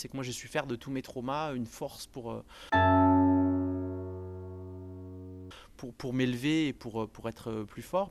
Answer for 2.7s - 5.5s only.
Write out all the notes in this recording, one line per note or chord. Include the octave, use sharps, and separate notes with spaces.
F#2 C#4 E5 G#5 A5 E6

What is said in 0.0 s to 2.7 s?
C'est que moi, j'ai su faire de tous mes traumas une force pour,